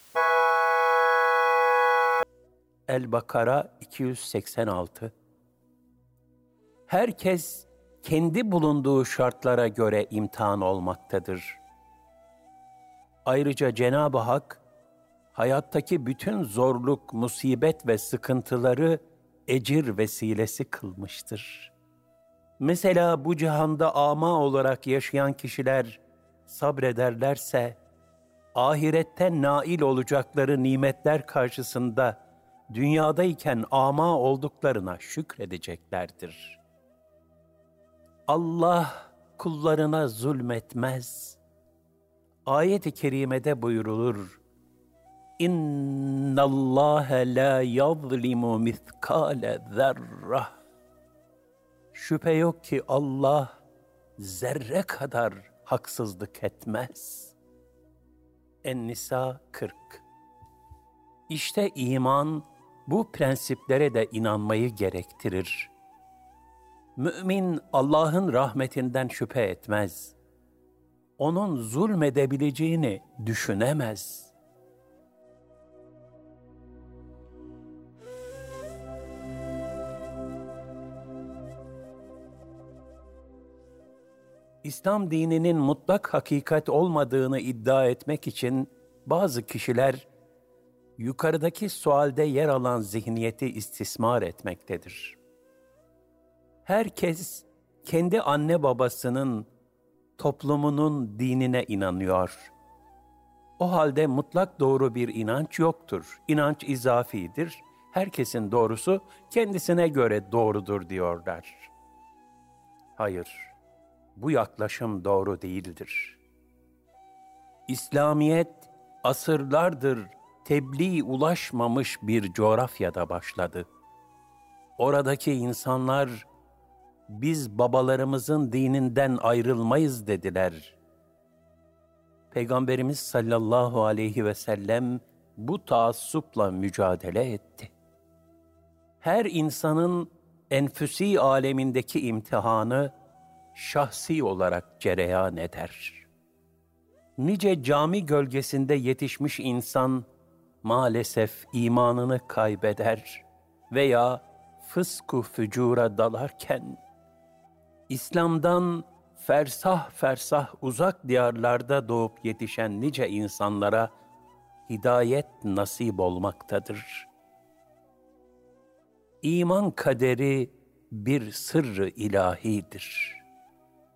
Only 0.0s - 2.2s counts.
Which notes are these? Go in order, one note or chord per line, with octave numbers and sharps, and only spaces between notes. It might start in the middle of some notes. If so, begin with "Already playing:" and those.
B4 E5 G#5 C#6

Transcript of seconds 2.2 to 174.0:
El-Bakara 286 Herkes kendi bulunduğu şartlara göre imtihan olmaktadır. Ayrıca Cenab-ı Hak, hayattaki bütün zorluk, musibet ve sıkıntıları ecir vesilesi kılmıştır. Mesela bu cihanda ama olarak yaşayan kişiler sabrederlerse, ahirette nail olacakları nimetler karşısında dünyadayken ama olduklarına şükredeceklerdir. Allah kullarına zulmetmez. Ayet-i kerimede buyurulur, İnna Allah la yazlimu miskale zerrah. Şüphe yok ki Allah zerre kadar haksızlık etmez. En-Nisa 40 İşte iman bu prensiplere de inanmayı gerektirir. Mümin Allah'ın rahmetinden şüphe etmez. Onun zulmedebileceğini düşünemez.'' İslam dininin mutlak hakikat olmadığını iddia etmek için bazı kişiler yukarıdaki sualde yer alan zihniyeti istismar etmektedir. Herkes kendi anne babasının, toplumunun dinine inanıyor. O halde mutlak doğru bir inanç yoktur. İnanç izafidir. Herkesin doğrusu kendisine göre doğrudur diyorlar. Hayır bu yaklaşım doğru değildir. İslamiyet asırlardır tebliğ ulaşmamış bir coğrafyada başladı. Oradaki insanlar biz babalarımızın dininden ayrılmayız dediler. Peygamberimiz sallallahu aleyhi ve sellem bu taassupla mücadele etti. Her insanın enfüsi alemindeki imtihanı şahsi olarak cereyan eder. Nice cami gölgesinde yetişmiş insan maalesef imanını kaybeder veya fısku fücura dalarken İslam'dan fersah fersah uzak diyarlarda doğup yetişen nice insanlara hidayet nasip olmaktadır. İman kaderi bir sırrı ilahidir.